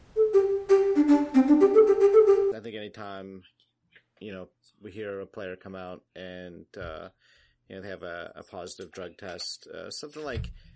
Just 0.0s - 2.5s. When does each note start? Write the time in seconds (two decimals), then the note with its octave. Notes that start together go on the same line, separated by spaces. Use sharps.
0.16 A4
0.34 G4
0.69 G4
0.96 D4
1.08 D4
1.35 C4
1.48 D4
1.61 G4
1.74 A4
1.87 G4
2.00 G4
2.13 A4
2.27 G4